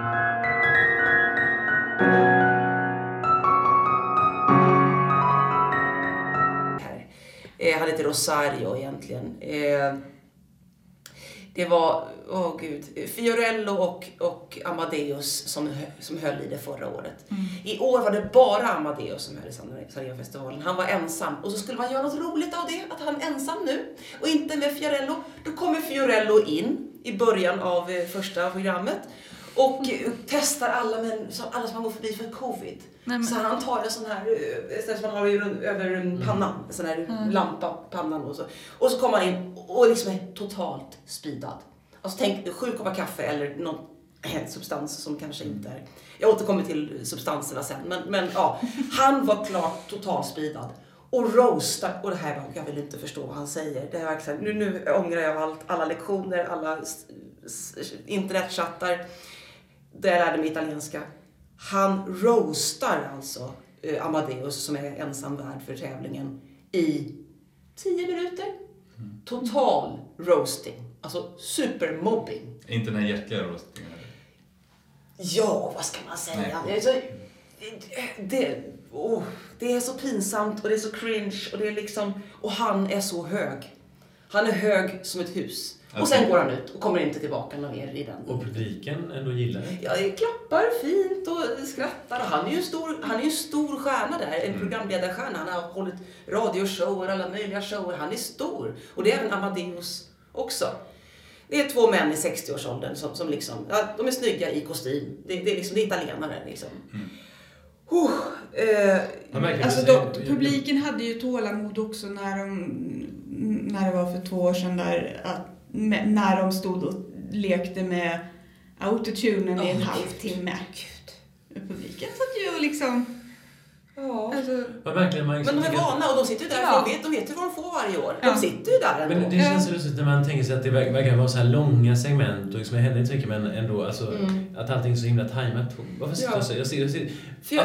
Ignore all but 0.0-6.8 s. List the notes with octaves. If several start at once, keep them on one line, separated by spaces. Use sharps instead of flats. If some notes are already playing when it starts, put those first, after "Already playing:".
Already playing: A#2 E6 F#6
G#6
B6
G#6
A#6
F#6
G#6
A#6
F#6
B2 F#3 C#4 G#6
G#6
F#6
E6
C#6
C#6
D#6
D#6
C#3 F#3 C#4 C#6
C#6
C#6
D#6
B5
C#6
E6
A#6
A#6
E6